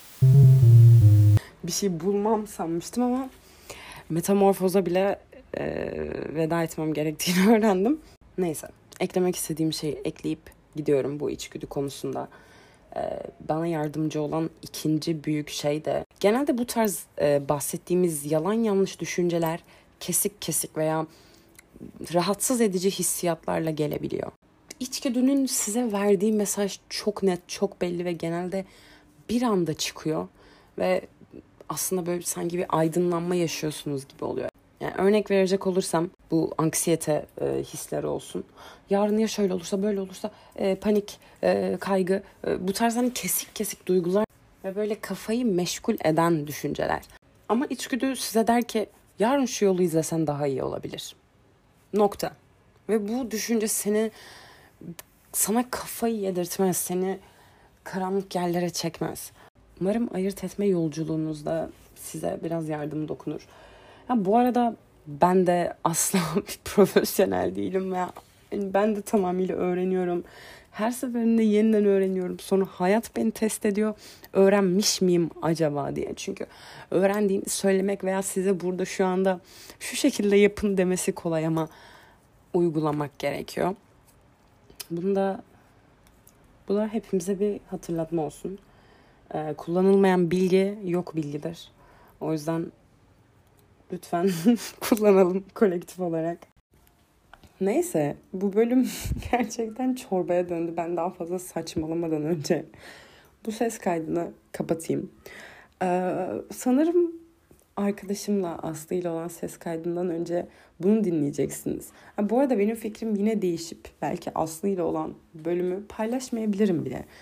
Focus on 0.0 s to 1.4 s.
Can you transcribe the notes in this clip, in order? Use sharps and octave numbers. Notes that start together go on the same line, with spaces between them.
C3
C#3
C3
A#2
G#2